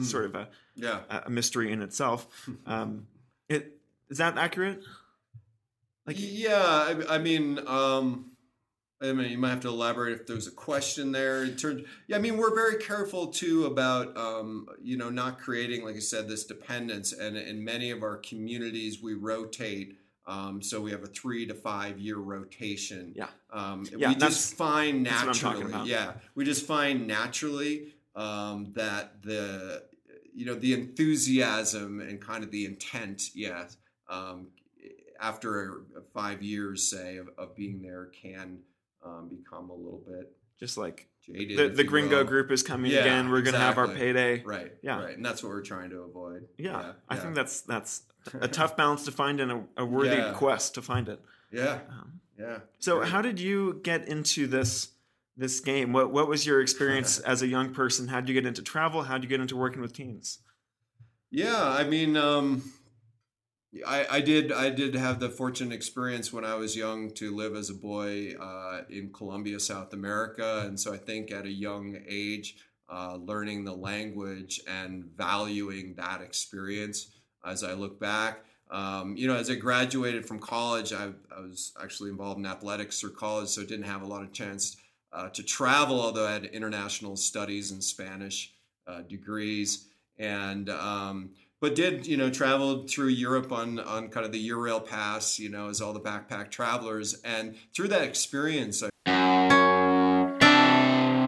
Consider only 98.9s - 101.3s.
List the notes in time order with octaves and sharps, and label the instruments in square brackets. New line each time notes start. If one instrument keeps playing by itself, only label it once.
[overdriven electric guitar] F#2
[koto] C#4
[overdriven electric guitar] C3 A5 [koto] D4 E5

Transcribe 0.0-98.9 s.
sort of a yeah. a mystery in itself. um, it, is that accurate? Like, yeah, I, I mean, um, I mean, you might have to elaborate if there's a question there. In terms, yeah, I mean, we're very careful too about, um, you know, not creating, like I said, this dependence. And in many of our communities, we rotate. Um, so we have a three to five year rotation. Yeah. Um, Yeah, we just find that's what I'm talking naturally. Yeah, we just find naturally um, that the, you know, the enthusiasm and kind of the intent, yeah, um, after five years, say, of, of being there, can um, become a little bit Just like jaded. the, the gringo will. group is coming Yeah, again. We're going to have our payday. Right. Yeah. Right. And that's what we're trying to avoid. Yeah, I yeah. think that's that's a tough balance to find and a, a worthy quest to find it. Yeah. Um, Yeah. So, how did you get into this this game? What what was your experience as a young person? How did you get into travel? How did you get into working with teens? Yeah, I mean, um, I, I did. I did have the fortunate experience when I was young to live as a boy uh, in Colombia, South America, and so I think at a young age, uh, learning the language and valuing that experience. As I look back, um, you know, as I graduated from college, I, I was actually involved in athletics through college, so didn't have a lot of chance uh, to travel. Although I had international studies and Spanish uh, degrees, and um, but did you know traveled through Europe on on kind of the Eurail Pass, you know, as all the backpack travelers, and through that experience, I